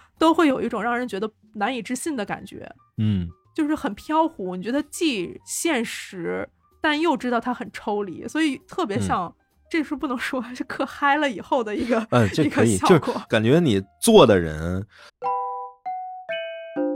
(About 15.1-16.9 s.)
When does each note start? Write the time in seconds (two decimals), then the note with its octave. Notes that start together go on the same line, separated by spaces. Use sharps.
15.22 B4 G5 B5
15.86 F#5
16.29 E5 G6 C#7 D#7 F#7
16.76 D4 F4 C5